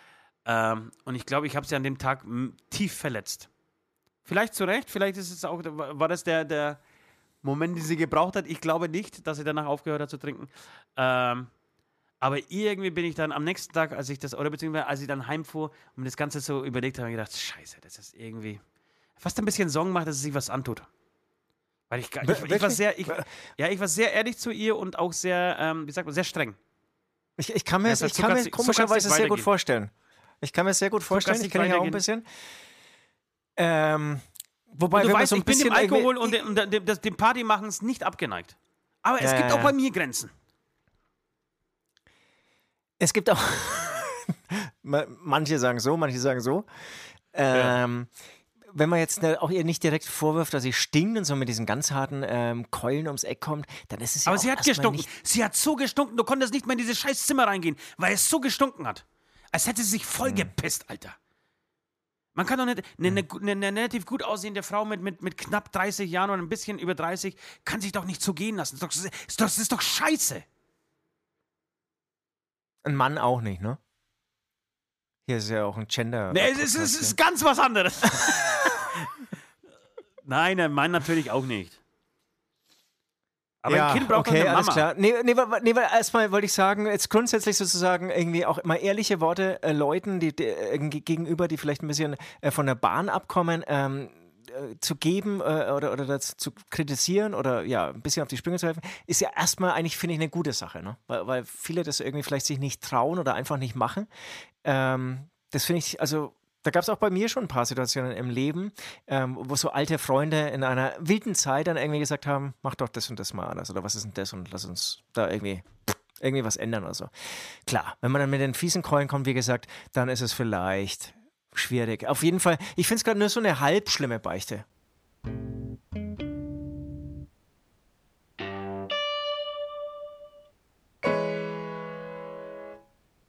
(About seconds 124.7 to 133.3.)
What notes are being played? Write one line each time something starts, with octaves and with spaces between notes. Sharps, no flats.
B1 A2 C3
F2 G#3
F1 C#2 G#2 D4
G2
D5
E3 G#3 B4 C#5 C#7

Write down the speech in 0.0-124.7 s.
Ähm, und ich glaube, ich habe sie an dem Tag tief verletzt. Vielleicht zu Recht, vielleicht ist es auch, war das der, der Moment, den sie gebraucht hat. Ich glaube nicht, dass sie danach aufgehört hat zu trinken. Ähm, aber irgendwie bin ich dann am nächsten Tag, als ich das, oder beziehungsweise als ich dann heimfuhr und das Ganze so überlegt habe, gedacht, scheiße, das ist irgendwie fast ein bisschen Sorgen macht, dass sie sich was antut. Weil ich, ich, ich, ich war sehr, ich, ja, ich war sehr ehrlich zu ihr und auch sehr, ähm, wie sagt man, sehr streng. Ich, ich kann mir, das ich kann mir komischerweise sehr gut vorstellen. Ich kann mir sehr gut vorstellen, ich kenne ja auch ein bisschen. Ähm, wobei, du weißt, so ich bin dem Alkohol und dem, dem, dem Partymachens nicht abgeneigt. Aber es ja, gibt auch bei mir Grenzen. Es gibt auch, manche sagen so, manche sagen so. Ähm, ja. Wenn man jetzt ne, auch ihr nicht direkt vorwirft, dass sie stinkt und so mit diesen ganz harten ähm, Keulen ums Eck kommt, dann ist es ja Aber sie hat gestunken. Sie hat so gestunken, du konntest nicht mehr in dieses scheiß Zimmer reingehen, weil es so gestunken hat. Als hätte sie sich voll hm. gepisst, Alter. Man kann doch nicht, eine, eine, eine, eine, relativ gut aussehende Frau mit, mit, mit knapp 30 Jahren oder ein bisschen über 30 kann sich doch nicht so gehen lassen. Das ist doch, das ist doch scheiße. Ein Mann auch nicht, ne? Hier ist ja auch ein Gender. Nee, es ist, es ist ganz was anderes. Nein, ein Mann natürlich auch nicht. Aber ja, ein Kind braucht okay, eine Mama. alles klar. Nee, nee, nee erstmal wollte ich sagen, jetzt grundsätzlich sozusagen irgendwie auch immer ehrliche Worte äh, Leuten, die, die äh, gegenüber, die vielleicht ein bisschen äh, von der Bahn abkommen, ähm, äh, zu geben äh, oder, oder das zu kritisieren oder ja, ein bisschen auf die Sprünge zu helfen, ist ja erstmal eigentlich, finde ich, eine gute Sache, ne? Weil, weil viele das irgendwie vielleicht sich nicht trauen oder einfach nicht machen. Ähm, das finde ich, also da gab es auch bei mir schon ein paar Situationen im Leben, ähm, wo so alte Freunde in einer wilden Zeit dann irgendwie gesagt haben, mach doch das und das mal anders oder was ist denn das und lass uns da irgendwie irgendwie was ändern oder so. Klar, wenn man dann mit den fiesen Keulen kommt, wie gesagt, dann ist es vielleicht schwierig. Auf jeden Fall, ich finde es gerade nur so eine halb schlimme Beichte.